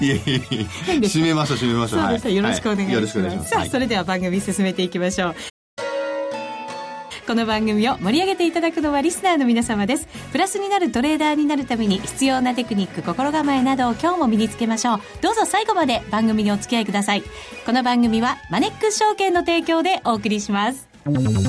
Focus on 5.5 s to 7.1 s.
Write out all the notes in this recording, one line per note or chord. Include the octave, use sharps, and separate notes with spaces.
C#4 D#4 A#4 B4
B3 A4
F3 C#5 A5